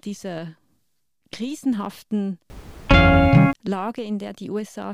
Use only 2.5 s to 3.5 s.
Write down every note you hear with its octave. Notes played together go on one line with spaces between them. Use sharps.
F#1 E2 C#4 F5
C3 D#3 G3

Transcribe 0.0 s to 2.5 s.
dieser krisenhaften